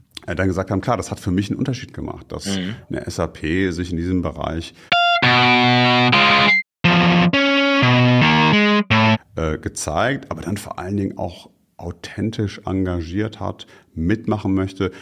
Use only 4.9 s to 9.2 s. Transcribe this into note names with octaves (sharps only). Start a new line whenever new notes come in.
F5
B2
G#3 F4
E2 F3
C#4
B2
D#3 A#3
G#3
A2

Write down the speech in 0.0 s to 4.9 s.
äh, dann gesagt haben, klar, das hat für mich einen Unterschied gemacht, dass mhm. eine SAP sich in diesem Bereich